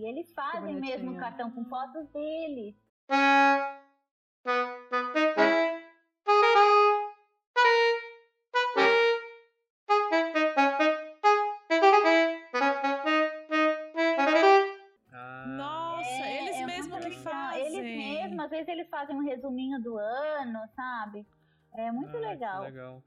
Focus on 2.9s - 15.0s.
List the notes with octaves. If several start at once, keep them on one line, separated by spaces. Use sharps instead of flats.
C#4
B3
B3
D#4
G#3 C#4 E4
G#4
A#4
G#4
B4
A#4
B4
C#4 G4 A#4
G#4
E4
D#4
C#4
D#4
G#4
E4
G4
G#4
E4
B3
C#4
C#4
D#4
D#4
E4
C#4
D#4
E4
G4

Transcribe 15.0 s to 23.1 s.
Ah, Nossa, É, eles é mesmo muito que fazem. Eles mesmos, às vezes eles fazem um resuminho do ano, sabe? É muito ah, legal. legal.